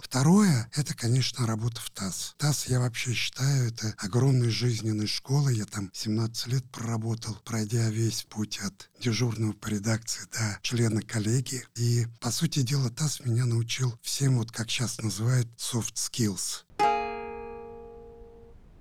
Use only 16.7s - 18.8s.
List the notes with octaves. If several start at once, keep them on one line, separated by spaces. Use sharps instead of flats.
A#3 G#4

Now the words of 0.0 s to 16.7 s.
Второе, это, конечно, работа в ТАСС. ТАСС, я вообще считаю, это огромной жизненной школой. Я там 17 лет проработал, пройдя весь путь от дежурного по редакции до члена коллегии. И, по сути дела, ТАСС меня научил всем, вот как сейчас называют, soft skills.